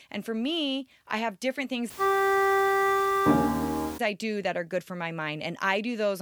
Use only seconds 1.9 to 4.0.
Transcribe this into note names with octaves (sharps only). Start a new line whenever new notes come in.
G4
D#2 D#3 C#4